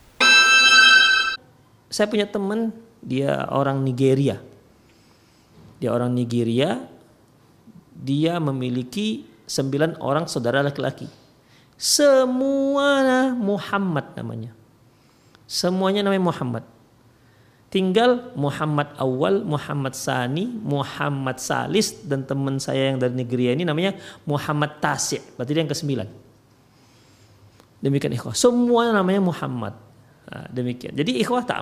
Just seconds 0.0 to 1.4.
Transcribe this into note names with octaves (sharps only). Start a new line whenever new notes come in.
E6 G6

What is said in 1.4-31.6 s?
saya punya teman dia orang Nigeria. Dia orang Nigeria. Dia memiliki sembilan orang saudara laki-laki. Semua Muhammad namanya. Semuanya namanya Muhammad. Tinggal Muhammad Awal, Muhammad Sani, Muhammad Salis dan teman saya yang dari Nigeria ini namanya Muhammad Tasik. Berarti dia yang ke sembilan. Demikian ikhwah. Semua namanya Muhammad. Nah, demikian. Jadi ikhwah tak